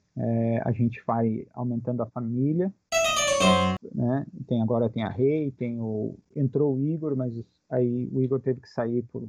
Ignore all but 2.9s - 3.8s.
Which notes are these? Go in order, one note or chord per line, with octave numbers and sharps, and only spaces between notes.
E5
D#5
D5
C#5
F#2 C5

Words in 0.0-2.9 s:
é, a gente vai aumentando a família,